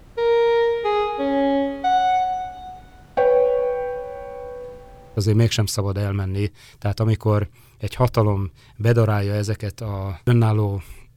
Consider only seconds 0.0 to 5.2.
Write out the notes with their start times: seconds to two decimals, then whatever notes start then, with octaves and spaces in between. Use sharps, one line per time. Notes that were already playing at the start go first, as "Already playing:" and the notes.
0.18 A#4
0.85 G#4
1.19 C#4
1.84 F#5
3.17 B4 C#5 G5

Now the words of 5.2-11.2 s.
azért mégsem szabad elmenni. Tehát amikor egy hatalom bedarálja ezeket a önálló,